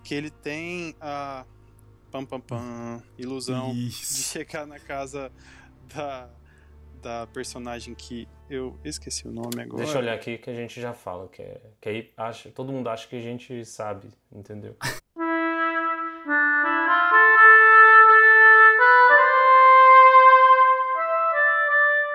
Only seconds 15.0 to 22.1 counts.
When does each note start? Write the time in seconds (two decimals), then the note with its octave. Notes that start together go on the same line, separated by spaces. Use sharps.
15.19 E4
16.28 D4
16.65 E4
16.88 F4
17.13 A4
17.37 A4
18.08 A4
18.80 B4
19.10 D5
19.17 C5
20.98 E5
21.34 D5
21.70 D5